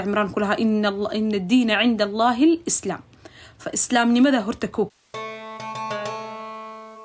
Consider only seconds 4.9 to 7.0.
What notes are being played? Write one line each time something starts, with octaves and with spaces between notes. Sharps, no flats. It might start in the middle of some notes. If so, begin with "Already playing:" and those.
A3
A3
A3
G#3
A3